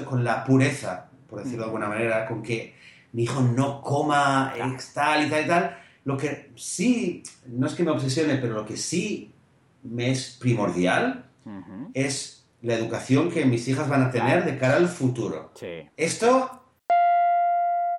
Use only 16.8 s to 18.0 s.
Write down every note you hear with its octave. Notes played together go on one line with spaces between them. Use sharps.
F5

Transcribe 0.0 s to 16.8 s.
con la pureza, por decirlo de alguna manera, con que mi hijo no coma tal y tal y tal. Lo que sí, no es que me obsesione, pero lo que sí me es primordial es la educación que mis hijas van a tener de cara al futuro. Esto,